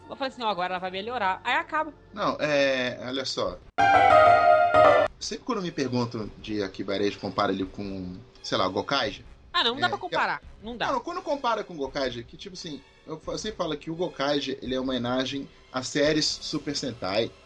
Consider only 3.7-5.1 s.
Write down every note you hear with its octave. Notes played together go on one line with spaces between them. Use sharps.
F5 G5
E5 F#5
D#5 F5
D#5 F5
D#5 F5
D5 E5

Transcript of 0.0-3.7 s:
Eu falei assim, ó, agora ela vai melhorar. Aí acaba. Não, é. Olha só.